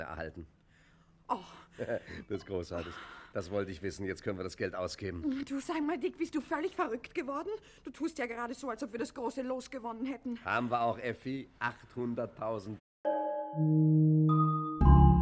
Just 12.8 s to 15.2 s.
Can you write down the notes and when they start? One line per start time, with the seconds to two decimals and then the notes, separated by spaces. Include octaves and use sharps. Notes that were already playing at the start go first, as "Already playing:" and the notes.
13.05 D#4 C#5 D5
13.54 D#3
14.29 D#6
14.81 C#2 F3 D4 C6